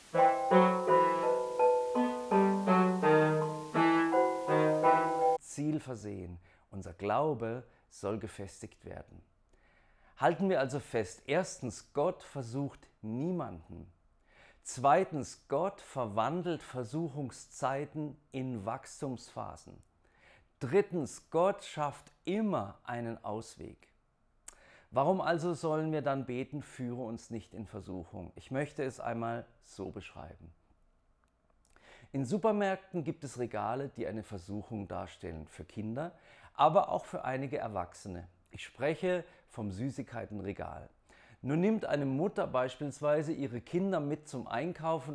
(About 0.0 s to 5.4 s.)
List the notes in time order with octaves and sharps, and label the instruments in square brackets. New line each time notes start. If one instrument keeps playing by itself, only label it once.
[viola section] E3 [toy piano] C5 D#5 G5 C6
[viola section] F#3 [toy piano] F#4 A4 C5 E5 B5
[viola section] E3 [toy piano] F#4 A4 C5 E5 B5
[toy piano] B4 D#5 A5
B4 D#5 A5
[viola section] B3 [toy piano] A4 D#5 A5 C6
[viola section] G3 [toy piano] A4 D#5 A5 C6
[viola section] F#3 [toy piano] A4 E5 A5 C6
[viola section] D#3 [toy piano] A4 E5 A5 C6
[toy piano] A4 D#5 A5 C6
[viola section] E3 [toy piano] A4 D#5 A5 C6
[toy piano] F#4 C5 F#5 B5
[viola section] D#3 [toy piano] F#4 C5 F#5 B5
[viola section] E3 [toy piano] B4 D#5 G5 B5
[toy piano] B4 D#5 G5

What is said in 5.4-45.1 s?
Ziel versehen. Unser Glaube soll gefestigt werden. Halten wir also fest, erstens, Gott versucht niemanden. Zweitens, Gott verwandelt Versuchungszeiten in Wachstumsphasen. Drittens, Gott schafft immer einen Ausweg. Warum also sollen wir dann beten, führe uns nicht in Versuchung? Ich möchte es einmal so beschreiben. In Supermärkten gibt es Regale, die eine Versuchung darstellen für Kinder, aber auch für einige Erwachsene. Ich spreche vom Süßigkeitenregal. Nun nimmt eine Mutter beispielsweise ihre Kinder mit zum Einkaufen